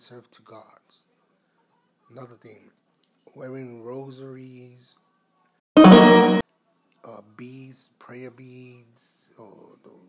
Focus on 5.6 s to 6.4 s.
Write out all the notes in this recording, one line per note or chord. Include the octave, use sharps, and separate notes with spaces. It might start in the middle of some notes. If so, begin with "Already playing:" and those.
D#4
F#3
A#3